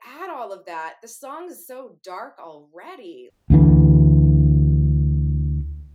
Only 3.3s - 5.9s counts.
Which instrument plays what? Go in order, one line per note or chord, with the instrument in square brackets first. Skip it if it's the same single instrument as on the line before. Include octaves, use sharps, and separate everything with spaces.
[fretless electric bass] D2 D3 E3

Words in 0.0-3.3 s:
add all of that, the song is so dark already.